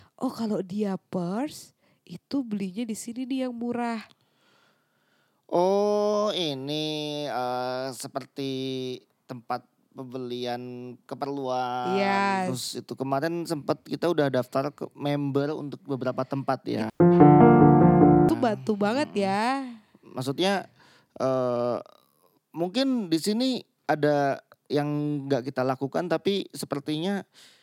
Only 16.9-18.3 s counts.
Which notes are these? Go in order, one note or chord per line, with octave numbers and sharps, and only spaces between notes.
F3
D3
A#3
D3
F3
D3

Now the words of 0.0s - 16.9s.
oh kalau dia purse itu belinya di sini nih yang murah. Oh, ini eh, seperti tempat pembelian keperluan. Yes. Terus itu kemarin sempat kita udah daftar ke member untuk beberapa tempat ya.